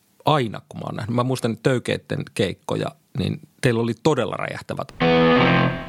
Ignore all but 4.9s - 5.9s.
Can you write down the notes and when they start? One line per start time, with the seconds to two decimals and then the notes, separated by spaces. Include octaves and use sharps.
5.01 E2 B3
5.36 C3 F3